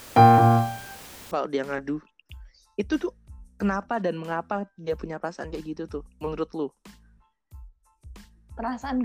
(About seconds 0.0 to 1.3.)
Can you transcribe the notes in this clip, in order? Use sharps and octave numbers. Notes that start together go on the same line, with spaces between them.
A#2 G5
A#2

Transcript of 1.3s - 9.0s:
kalau dia ngadu. Itu tuh kenapa dan mengapa dia punya perasaan kayak gitu tuh menurut lu? perasaan